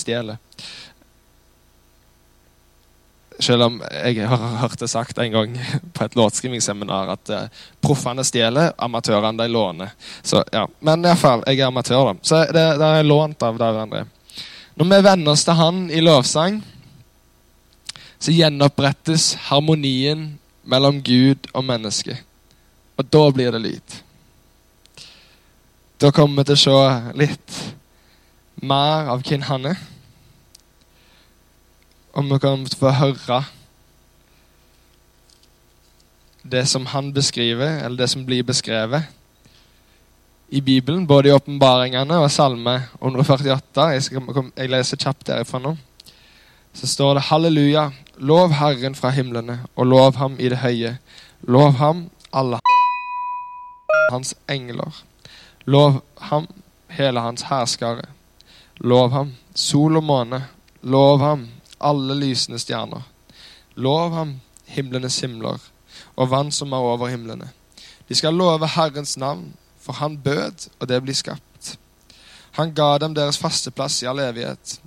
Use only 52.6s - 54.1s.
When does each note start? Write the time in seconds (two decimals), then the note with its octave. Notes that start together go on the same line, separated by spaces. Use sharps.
52.65 B5 D#7
53.89 D#5 F6